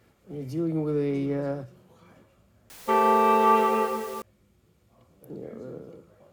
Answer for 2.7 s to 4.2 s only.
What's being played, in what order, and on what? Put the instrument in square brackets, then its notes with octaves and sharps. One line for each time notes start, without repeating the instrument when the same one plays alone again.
[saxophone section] A3 G4 A#4 C5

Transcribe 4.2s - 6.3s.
you know,